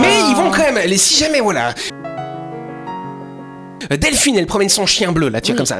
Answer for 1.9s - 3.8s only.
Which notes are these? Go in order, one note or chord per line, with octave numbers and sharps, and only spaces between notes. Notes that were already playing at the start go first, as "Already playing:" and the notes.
Already playing: C#3 A#3 C#4
E3
E5
C#3 F#5
E3
A#3
C#4
F#3 A#5
C#3
C#4
C#4
F#3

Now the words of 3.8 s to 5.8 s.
Delphine, elle promène son chien bleu, là, tu vois, comme ça.